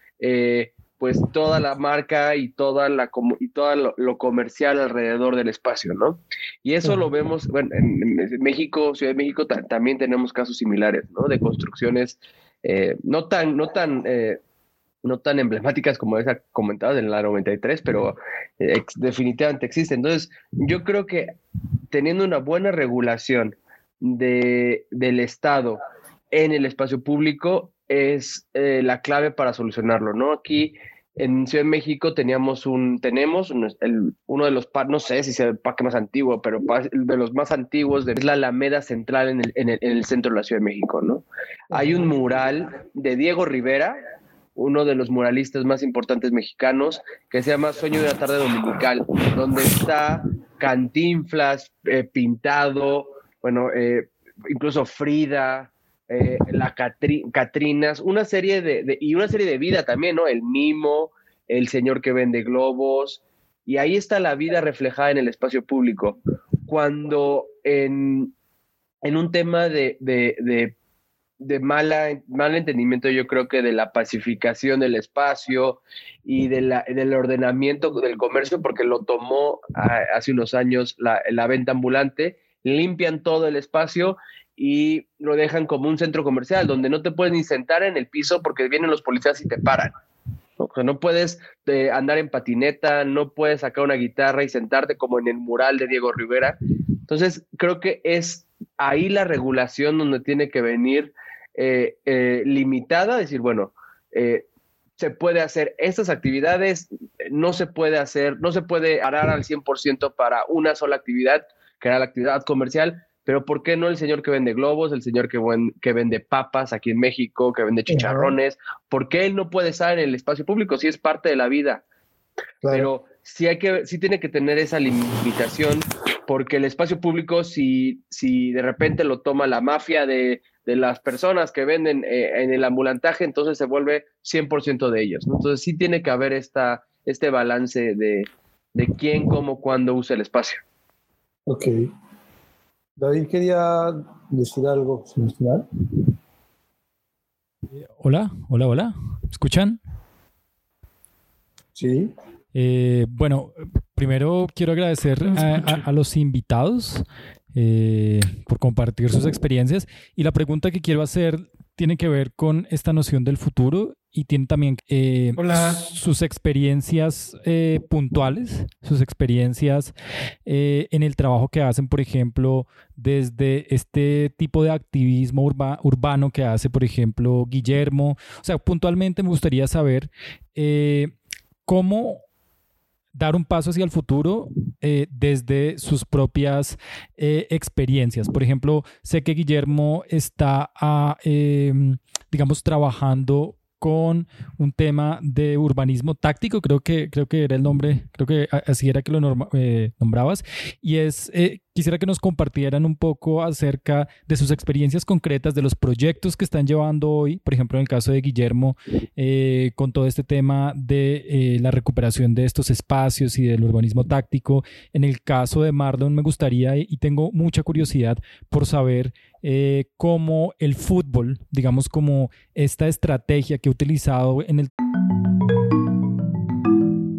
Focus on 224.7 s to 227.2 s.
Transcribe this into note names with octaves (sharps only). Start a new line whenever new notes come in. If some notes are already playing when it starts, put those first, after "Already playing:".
B3
F#3
G#2
F#3
A#2
A#4
A#2
B3 D#4
F#3
A#2
E3
G#2
B3
G#3 E4
E3